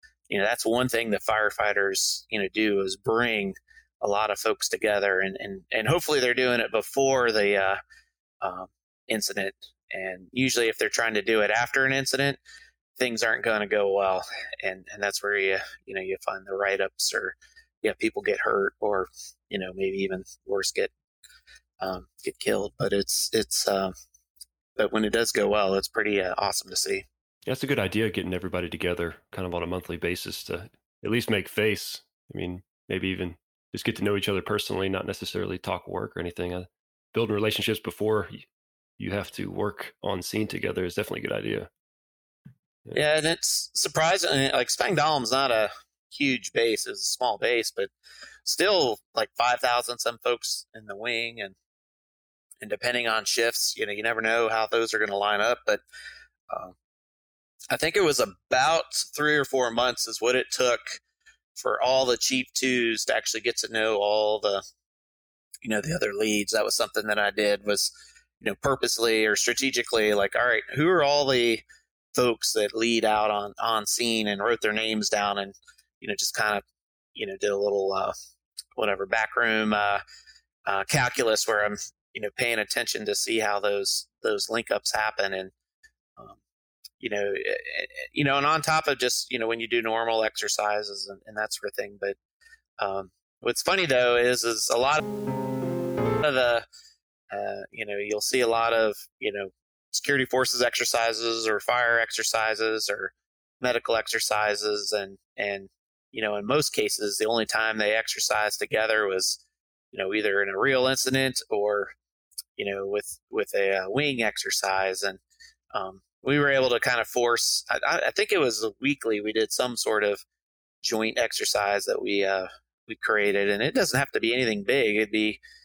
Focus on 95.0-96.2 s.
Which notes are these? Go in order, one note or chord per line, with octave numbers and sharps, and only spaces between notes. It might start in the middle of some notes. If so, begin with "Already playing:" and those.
Already playing: C3 G#3
C3
F3
A#1 G#4
A4